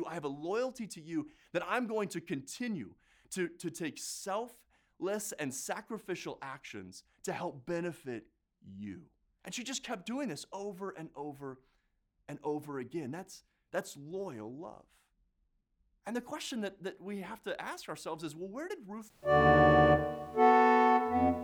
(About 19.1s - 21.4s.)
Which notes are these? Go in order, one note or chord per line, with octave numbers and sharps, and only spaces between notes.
D#2 D3 F#4 D5
B3 F#4 A4
F2 B3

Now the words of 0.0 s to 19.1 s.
I have a loyalty to you that I'm going to continue to, to take selfless and sacrificial actions to help benefit you. And she just kept doing this over and over and over again. That's, that's loyal love. And the question that, that we have to ask ourselves is well, where did Ruth